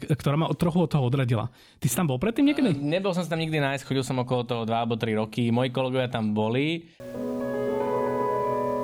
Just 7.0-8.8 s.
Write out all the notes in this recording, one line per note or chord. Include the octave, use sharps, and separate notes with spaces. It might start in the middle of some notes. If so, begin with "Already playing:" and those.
Already playing: B2 C#5
G#3 B3
B2 C#5
G#4
G#3 B3 A4
B4
B2 C#5
B4
G#3 B3 C#5
D5
B2 C#5
D5